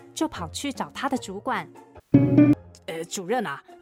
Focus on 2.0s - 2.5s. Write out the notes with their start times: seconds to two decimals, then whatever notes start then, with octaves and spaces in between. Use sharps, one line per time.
2.14 B2 C#4
2.38 D4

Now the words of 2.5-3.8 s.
呃，主任啊，